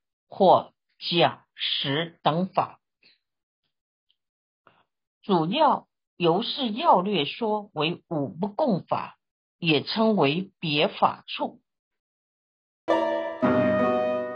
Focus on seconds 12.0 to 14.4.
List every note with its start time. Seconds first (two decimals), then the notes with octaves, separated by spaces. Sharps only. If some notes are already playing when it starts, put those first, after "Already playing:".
12.88 E4 D5 A#5
13.42 C2 G2 B2 D#5
13.79 B3 F#4